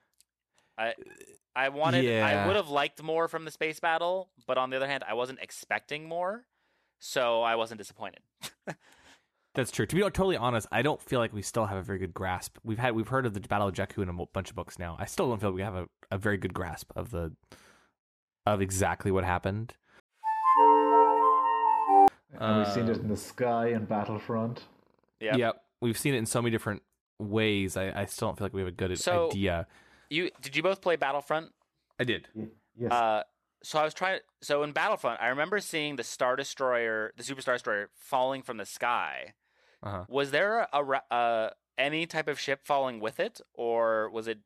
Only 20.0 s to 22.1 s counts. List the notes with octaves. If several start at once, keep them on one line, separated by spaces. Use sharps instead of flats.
A5
C6
D4 A4 C5 A#5
F5
G5
A5
A#5
C6
A#5
A5
D4 G4 C5 G5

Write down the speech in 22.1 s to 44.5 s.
And we've seen it Um, in the sky and Battlefront. Yeah. Yep. We've seen it in so many different ways. I, I still don't feel like we have a good So- idea. You did you both play Battlefront? I did. Y- Yes. Uh, so I was trying. So in Battlefront, I remember seeing the Star Destroyer, the Superstar Destroyer, falling from the sky. Uh-huh. Was there a, ra- uh, any type of ship falling with it, or was it